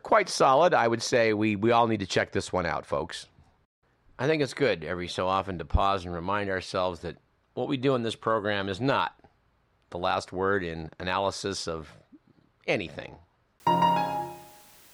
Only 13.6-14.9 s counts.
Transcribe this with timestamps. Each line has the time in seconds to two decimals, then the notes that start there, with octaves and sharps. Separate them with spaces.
13.67 F2 C#3 F3 A#5
13.82 A#5
13.96 G#5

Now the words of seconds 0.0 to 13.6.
quite solid, I would say we, we all need to check this one out, folks. I think it's good every so often to pause and remind ourselves that what we do in this program is not the last word in analysis of anything.